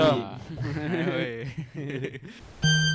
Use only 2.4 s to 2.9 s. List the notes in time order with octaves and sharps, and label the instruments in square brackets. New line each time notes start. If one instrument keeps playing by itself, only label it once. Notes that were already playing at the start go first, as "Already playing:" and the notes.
[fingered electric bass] D#3 [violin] G6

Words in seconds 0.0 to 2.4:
Ah, ouais.